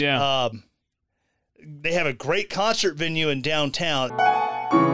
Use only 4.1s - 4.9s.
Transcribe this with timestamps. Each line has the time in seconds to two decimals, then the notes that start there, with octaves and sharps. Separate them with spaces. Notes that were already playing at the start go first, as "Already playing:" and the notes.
Already playing: B2 A3
4.19 F#5
4.26 G#5
4.33 A5
4.71 C#3 E3 C#6